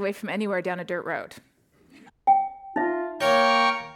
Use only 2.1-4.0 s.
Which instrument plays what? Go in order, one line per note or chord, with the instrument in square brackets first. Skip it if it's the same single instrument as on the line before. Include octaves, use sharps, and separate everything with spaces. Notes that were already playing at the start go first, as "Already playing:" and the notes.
[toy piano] G5
[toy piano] D#4 E5 [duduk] F4
[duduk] A#3 [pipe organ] A#4 G5 C#6 [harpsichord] C#5